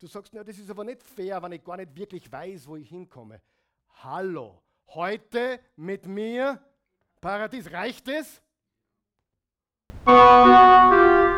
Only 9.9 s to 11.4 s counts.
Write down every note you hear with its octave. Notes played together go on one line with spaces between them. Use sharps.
B3 C#6
B3 F#4
F4 G4